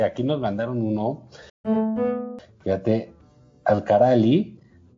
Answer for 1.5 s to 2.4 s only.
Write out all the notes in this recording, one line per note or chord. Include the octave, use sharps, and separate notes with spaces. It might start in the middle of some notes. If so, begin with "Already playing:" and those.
A3
B3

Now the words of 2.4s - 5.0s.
fíjate, Alcarali,